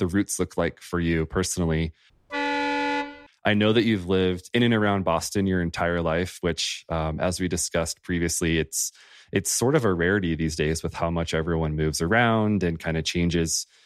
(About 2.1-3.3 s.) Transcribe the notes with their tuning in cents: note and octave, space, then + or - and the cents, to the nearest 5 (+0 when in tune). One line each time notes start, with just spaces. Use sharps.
D4 -40 B4 +0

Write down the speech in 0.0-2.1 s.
the roots look like for you personally.